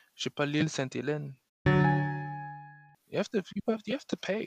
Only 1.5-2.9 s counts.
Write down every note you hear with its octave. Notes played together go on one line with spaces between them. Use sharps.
D3 F#3 A6
G#5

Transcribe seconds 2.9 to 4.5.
You have to, you have, you have to pay.